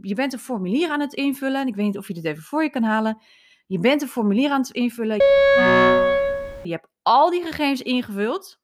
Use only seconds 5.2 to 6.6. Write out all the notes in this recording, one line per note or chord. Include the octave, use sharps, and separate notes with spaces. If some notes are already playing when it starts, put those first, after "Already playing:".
Already playing: C#5
B2 F#3 B3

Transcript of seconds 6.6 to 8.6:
Je hebt al die gegevens ingevuld.